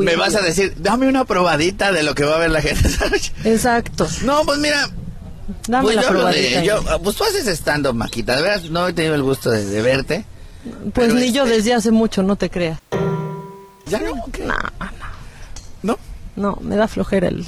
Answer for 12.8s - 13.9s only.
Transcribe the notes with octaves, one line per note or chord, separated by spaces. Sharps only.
D#3 F3 G3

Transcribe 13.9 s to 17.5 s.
¿Ya no? ¿Qué? No, ¿No? no, me da flojera el...